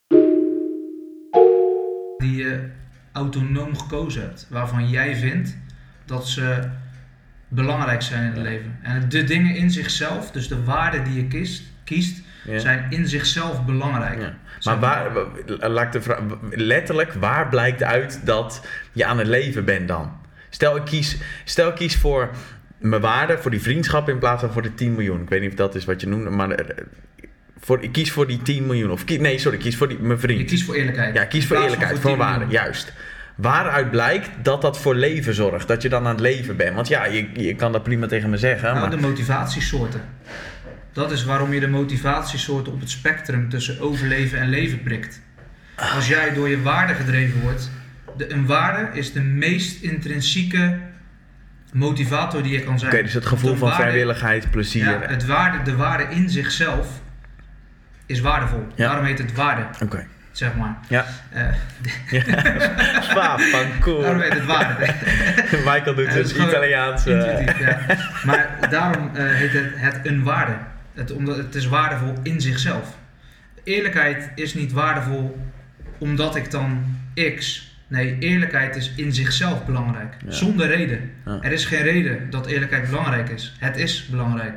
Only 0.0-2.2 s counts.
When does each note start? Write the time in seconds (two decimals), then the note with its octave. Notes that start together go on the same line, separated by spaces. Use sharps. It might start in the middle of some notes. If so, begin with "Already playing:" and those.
0.11 D#4 F4 F#4 G#4 D#5
1.33 F#4 A4 A#4 F5 F#5 G#5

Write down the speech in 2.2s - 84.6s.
die je autonoom gekozen hebt. Waarvan jij vindt dat ze belangrijk zijn in het Ja. leven. En de dingen in zichzelf, dus de waarden die je kiest, kiest Ja. zijn in zichzelf belangrijk. Ja. Maar waar, wa- laat ik de vraag, letterlijk, waar blijkt uit dat je aan het leven bent dan? Stel ik kies, stel ik kies voor mijn waarde, voor die vriendschap in plaats van voor de 10 miljoen. Ik weet niet of dat is wat je noemt, maar eh, voor, ik kies voor die 10 miljoen. Of nee, sorry, ik kies voor die, mijn vriend. Je kiest voor eerlijkheid. Ja, kies voor eerlijkheid, voor 10 waarde, miljoen. juist. Waaruit blijkt dat dat voor leven zorgt? Dat je dan aan het leven bent? Want ja, je, je kan dat prima tegen me zeggen, Nou, maar... de motivatiesoorten. Dat is waarom je de motivatiesoorten op het spectrum tussen overleven en leven prikt. Als jij door je waarde gedreven wordt, de, een waarde is de meest intrinsieke motivator die je kan zijn. Oké, dus het gevoel van waarde- vrijwilligheid, plezier. Ja, het waarde, de waarde in zichzelf is waardevol. Ja. Daarom heet het waarde, Oké. zeg maar. Ja. Eh, ja. Van cool. daarom heet het waarde. Michael doet is het Italiaans. Intuïtief, ja. Maar daarom eh, heet het, het een waarde. Het, omdat het is waardevol in zichzelf. Eerlijkheid is niet waardevol omdat ik dan X. Nee, eerlijkheid is in zichzelf belangrijk. Ja. Zonder reden. Ja. Er is geen reden dat eerlijkheid belangrijk is. Het is belangrijk.